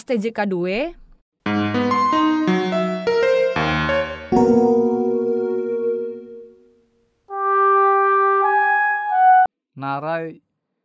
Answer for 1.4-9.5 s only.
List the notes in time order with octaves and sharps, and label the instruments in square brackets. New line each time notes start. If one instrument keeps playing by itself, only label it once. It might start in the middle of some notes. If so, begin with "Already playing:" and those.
[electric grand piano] G#2
B3
C6
D#4
F#3
E5
A#4
C5
D#2
C#5
[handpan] A#3 B3 [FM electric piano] F#4 A#4
[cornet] G4
G#5
F#5